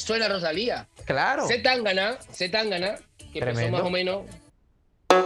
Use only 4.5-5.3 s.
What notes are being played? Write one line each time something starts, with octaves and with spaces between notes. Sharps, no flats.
F#3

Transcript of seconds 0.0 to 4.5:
suena Rosalía. Claro. Zetangana, Zetangana, que empezó más o menos,